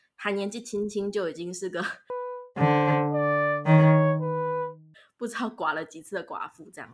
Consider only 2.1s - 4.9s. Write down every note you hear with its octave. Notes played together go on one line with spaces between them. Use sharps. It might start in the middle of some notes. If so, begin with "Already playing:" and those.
Already playing: B4
D3 C5
D5
D#3 C#5
B4